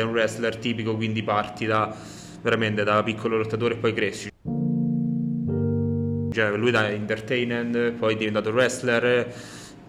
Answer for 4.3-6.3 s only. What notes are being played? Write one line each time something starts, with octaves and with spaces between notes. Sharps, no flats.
D3 F3 A#3
G2 D3 A#3 G4 A#4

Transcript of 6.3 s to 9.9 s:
Cioè, lui da entertainment, poi è diventato wrestler.